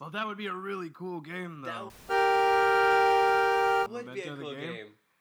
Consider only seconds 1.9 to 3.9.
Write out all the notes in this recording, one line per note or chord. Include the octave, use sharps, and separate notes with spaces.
G4 A#4 G5 F6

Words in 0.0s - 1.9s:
Well, that would be a really cool game though.